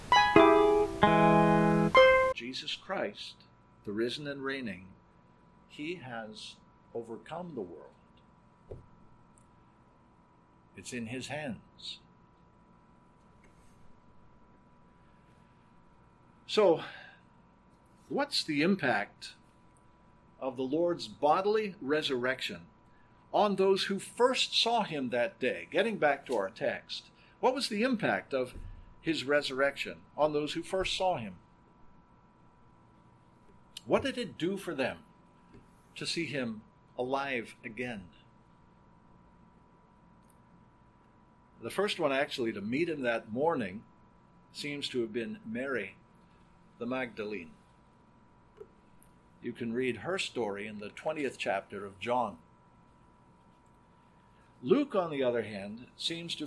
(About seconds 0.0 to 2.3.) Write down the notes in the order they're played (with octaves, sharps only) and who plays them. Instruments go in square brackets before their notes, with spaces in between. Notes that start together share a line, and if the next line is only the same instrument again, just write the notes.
[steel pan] G#5 B5
[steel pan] E4 G4 [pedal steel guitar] G#4 D6
[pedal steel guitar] E3 G#3
[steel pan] C5 C6